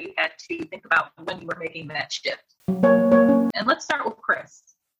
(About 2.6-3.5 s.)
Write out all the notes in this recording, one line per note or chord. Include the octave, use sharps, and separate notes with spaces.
F#3
A#3 C#5
F#3
A#3 C#5
C#4